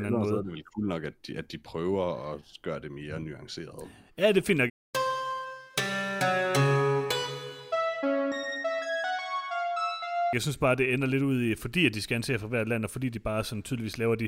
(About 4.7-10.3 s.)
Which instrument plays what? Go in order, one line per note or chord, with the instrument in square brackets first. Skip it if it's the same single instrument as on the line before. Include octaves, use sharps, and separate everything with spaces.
[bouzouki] C5
G3
F#3
C#3
B4
[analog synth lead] E5
C#4
A#6
E5
G#6
F#5
C#6
F5
E6
F5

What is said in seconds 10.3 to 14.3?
Jeg synes bare, det ender lidt ud i, fordi at de skal have en serie fra hvert land, og fordi de bare sådan tydeligvis laver de